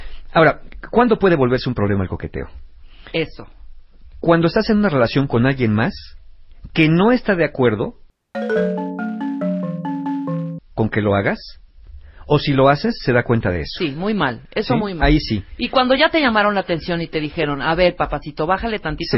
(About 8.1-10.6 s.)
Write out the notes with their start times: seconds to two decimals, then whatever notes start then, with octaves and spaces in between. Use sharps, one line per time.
8.35 A3 C#5
8.42 B4
8.50 A4
8.56 F#3 B4
8.78 C#4
8.99 A3
9.21 C#4
9.41 F#3
9.63 E3
9.85 C#4
10.06 C#4
10.27 E3